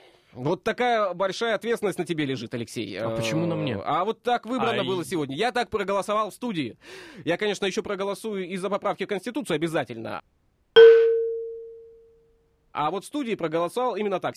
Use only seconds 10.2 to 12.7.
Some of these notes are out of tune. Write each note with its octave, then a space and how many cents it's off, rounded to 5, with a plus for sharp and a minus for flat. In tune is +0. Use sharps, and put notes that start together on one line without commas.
A#4 -35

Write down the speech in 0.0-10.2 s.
Вот такая большая ответственность на тебе лежит, Алексей. А почему на мне? А вот так выбрано Ай. было сегодня. Я так проголосовал в студии. Я, конечно, еще проголосую и за поправки в Конституцию обязательно.